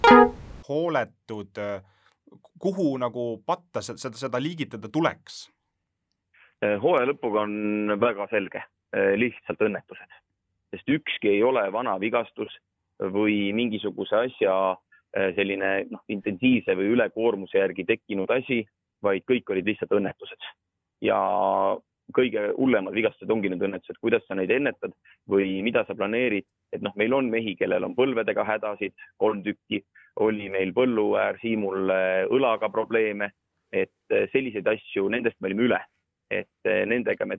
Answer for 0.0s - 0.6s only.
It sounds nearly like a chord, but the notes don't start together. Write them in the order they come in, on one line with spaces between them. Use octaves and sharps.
A#4 G#4 B3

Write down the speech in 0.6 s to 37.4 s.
hooletud äh,, kuhu nagu patta seda, seda liigitada tuleks? Äh, hooaja lõpuga on väga selge, äh, lihtsalt õnnetused, sest ükski ei ole vana vigastus või mingisuguse asja Äh, selline noh, intensiivse või ülekoormuse järgi tekkinud asi, vaid kõik olid lihtsalt õnnetused. ja kõige hullemad vigastused ongi need õnnetused, kuidas sa neid ennetad või mida sa planeerid, et noh, meil on mehi, kellel on põlvedega hädasid, kolm tükki, oli meil Põlluäär Siimul äh, õlaga probleeme, et äh, selliseid asju, nendest me olime üle. Et nendega me